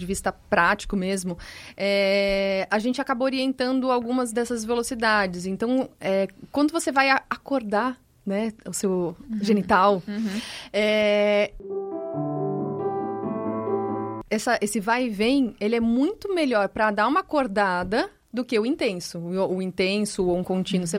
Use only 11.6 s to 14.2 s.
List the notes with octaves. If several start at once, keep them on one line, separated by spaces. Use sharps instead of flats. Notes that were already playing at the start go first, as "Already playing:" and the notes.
Already playing: G3
G4
E4
D3
G3
A2
G4
A2
A3
A2
G4
A2